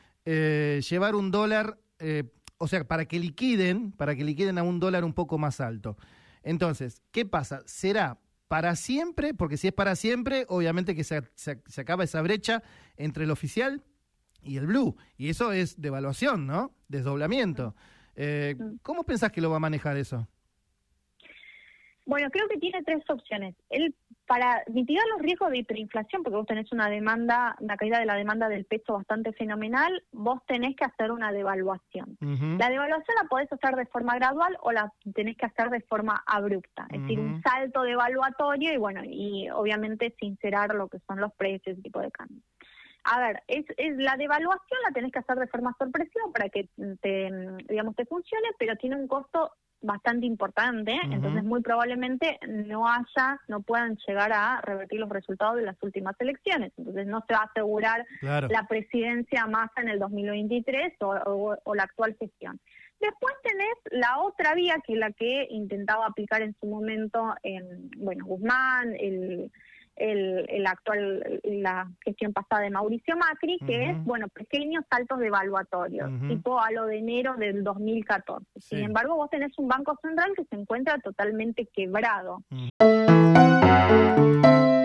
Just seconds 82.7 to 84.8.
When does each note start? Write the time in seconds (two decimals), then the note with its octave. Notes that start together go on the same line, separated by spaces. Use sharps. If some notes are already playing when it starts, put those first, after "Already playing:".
82.80 A3 E5
83.08 E3
83.35 C4 F#5
83.62 F#2
83.89 A3
84.17 D3
84.43 C4 E5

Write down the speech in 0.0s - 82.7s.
Eh, llevar un dólar, eh, o sea, para que liquiden, para que liquiden a un dólar un poco más alto. Entonces, ¿qué pasa? ¿Será para siempre? Porque si es para siempre, obviamente que se, se acaba esa brecha entre el oficial y el blue. Y eso es devaluación, ¿no? Desdoblamiento. Eh, ¿Cómo pensás que lo va a manejar eso? Bueno, creo que tiene tres opciones. Él, para mitigar los riesgos de hiperinflación, porque vos tenés una demanda, una caída de la demanda del peso bastante fenomenal, vos tenés que hacer una devaluación. La devaluación la podés hacer de forma gradual o la tenés que hacer de forma abrupta, es decir, un salto devaluatorio y bueno, y obviamente sincerar lo que son los precios, y tipo de cambio a ver, es, es, la devaluación la tenés que hacer de forma sorpresiva para que te, digamos, te funcione, pero tiene un costo bastante importante, entonces muy probablemente no haya, no puedan llegar a revertir los resultados de las últimas elecciones. Entonces no se va a asegurar la presidencia más en el 2023 o, o, la actual gestión. Después tenés la otra vía que es la que intentaba aplicar en su momento en, bueno, Guzmán, el el, actual, la gestión pasada de Mauricio Macri, que es, bueno, pequeños saltos devaluatorios, tipo a lo de enero del 2014. Sin embargo, vos tenés un banco central que se encuentra totalmente quebrado.